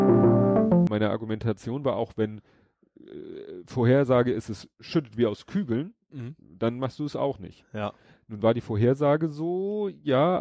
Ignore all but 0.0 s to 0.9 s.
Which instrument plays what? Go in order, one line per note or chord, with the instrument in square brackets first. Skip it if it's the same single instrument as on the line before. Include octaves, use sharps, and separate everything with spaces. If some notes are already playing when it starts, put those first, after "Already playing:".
Already playing: [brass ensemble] C3 G3 D4
[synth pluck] A#2
A#2
A3
F3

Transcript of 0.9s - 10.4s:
meine Argumentation war auch, wenn äh, Vorhersage ist, es schüttet wie aus Kübeln, Mhm. dann machst du es auch nicht. Ja. Nun war die Vorhersage so, ja,